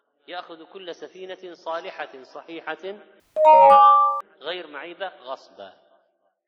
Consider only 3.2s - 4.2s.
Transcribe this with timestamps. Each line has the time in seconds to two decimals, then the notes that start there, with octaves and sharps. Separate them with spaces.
3.36 D#5
3.45 A#5
3.53 C#5
3.61 G#5
3.70 D6